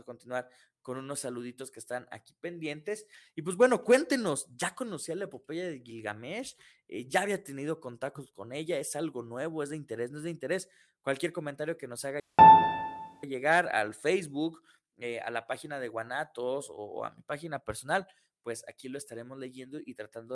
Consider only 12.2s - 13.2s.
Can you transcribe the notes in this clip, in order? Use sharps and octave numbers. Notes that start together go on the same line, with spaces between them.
A5